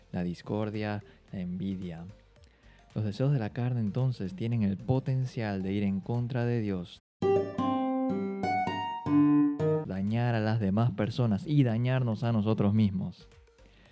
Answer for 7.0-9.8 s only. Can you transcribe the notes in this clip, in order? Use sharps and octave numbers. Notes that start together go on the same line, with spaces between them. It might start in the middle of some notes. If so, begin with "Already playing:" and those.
G4
D5
C4
G3
F#5
A#5
D3
D#3